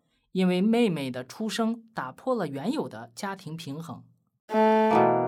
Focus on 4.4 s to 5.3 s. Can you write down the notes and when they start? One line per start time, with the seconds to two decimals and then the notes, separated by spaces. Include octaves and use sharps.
4.52 A3
4.91 B2 E3 A#3